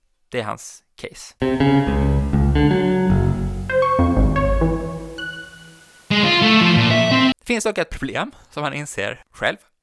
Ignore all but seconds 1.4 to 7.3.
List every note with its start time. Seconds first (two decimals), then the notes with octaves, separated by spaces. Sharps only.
1.42 C3
1.60 C#3
1.87 C#2
2.33 C#2
2.55 D3
2.71 F#3
3.10 F#1
3.70 C5
3.82 C#6
3.99 F2
4.17 G#1
4.36 C#5
4.61 E3
5.18 F#6
6.11 G#3
6.24 F4
6.42 A3
6.61 F3
6.77 A#2
6.91 E5
7.12 C4